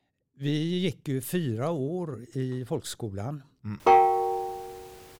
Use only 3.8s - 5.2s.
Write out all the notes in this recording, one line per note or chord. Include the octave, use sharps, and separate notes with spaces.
F#4 A#4 F5 G5 A#5 C#6